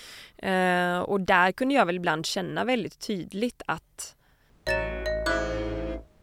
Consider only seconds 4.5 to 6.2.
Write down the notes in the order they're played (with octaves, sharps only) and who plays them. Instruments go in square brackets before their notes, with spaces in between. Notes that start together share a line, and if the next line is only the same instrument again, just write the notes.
[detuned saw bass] A1 [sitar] F#3 [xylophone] D#5 A6 E7
[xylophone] D#5
[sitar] G#2 E4 [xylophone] D6 F#6 G#6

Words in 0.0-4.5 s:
Eh, och där kunde jag väl ibland känna väldigt tydligt att